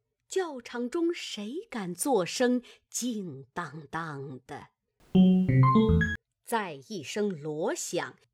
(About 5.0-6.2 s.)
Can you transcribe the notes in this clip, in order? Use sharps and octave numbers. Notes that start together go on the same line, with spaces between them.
F#3
C3
C6
A3
E2
G#6